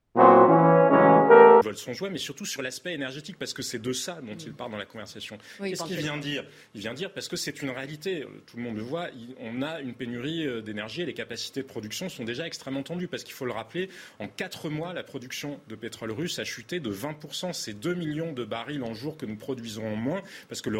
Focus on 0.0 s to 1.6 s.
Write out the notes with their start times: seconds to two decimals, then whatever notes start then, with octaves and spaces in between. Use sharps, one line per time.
0.17 A#2 F#3 B3 C4 E4 F#4
0.47 E3 C#4
0.90 A1 C#3 E3 F#3 G#3 C#4
1.28 A3 B3 G4 A4 A#4